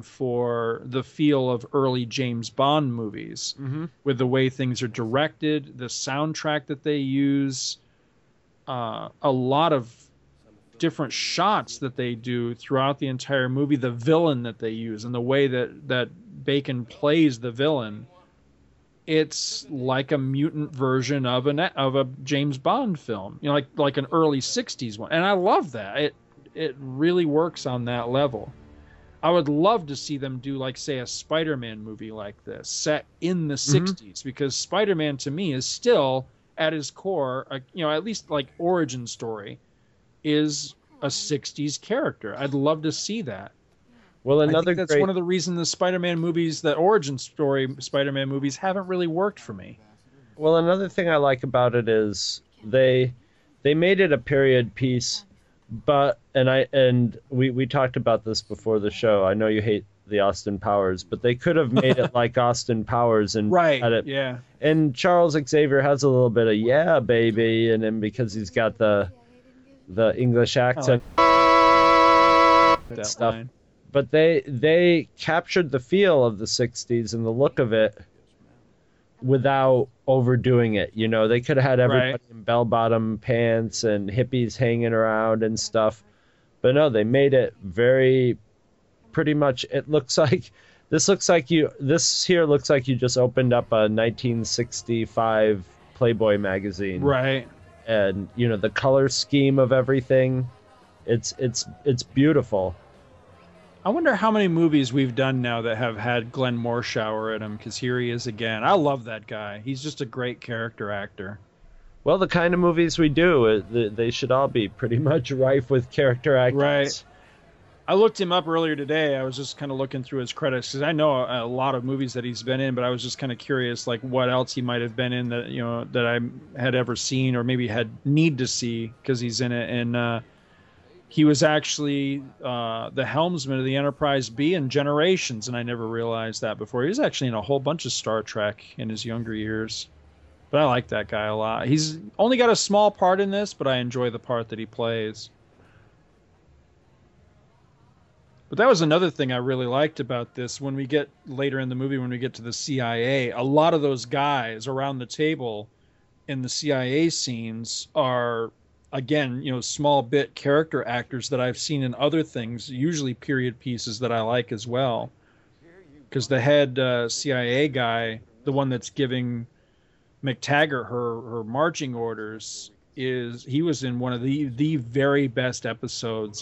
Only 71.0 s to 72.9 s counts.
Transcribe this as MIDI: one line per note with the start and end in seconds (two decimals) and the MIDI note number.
71.18 72.74 64
71.18 72.74 71
71.18 72.74 73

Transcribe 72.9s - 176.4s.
like and stuff. line. But they they captured the feel of the '60s and the look of it without overdoing it. You know, they could have had everybody Right. in bell-bottom pants and hippies hanging around and stuff. But no, they made it very pretty much it looks like this looks like you this here looks like you just opened up a 1965 Playboy magazine. Right. And you know, the color scheme of everything it's it's it's beautiful. I wonder how many movies we've done now that have had Glenn Morshower in them because here he is again. I love that guy. He's just a great character actor. Well, the kind of movies we do, uh, they should all be pretty much rife with character actors. Right. I looked him up earlier today. I was just kind of looking through his credits because I know a, a lot of movies that he's been in, but I was just kind of curious, like what else he might have been in that you know that I had ever seen or maybe had need to see because he's in it. And uh, he was actually uh, the helmsman of the Enterprise B in Generations, and I never realized that before. He was actually in a whole bunch of Star Trek in his younger years. But I like that guy a lot. He's only got a small part in this, but I enjoy the part that he plays. But that was another thing I really liked about this. When we get later in the movie, when we get to the CIA, a lot of those guys around the table in the CIA scenes are, again, you know, small bit character actors that I've seen in other things, usually period pieces that I like as well. Because the head uh, CIA guy, the one that's giving McTaggart her her marching orders, is he was in one of the the very best episodes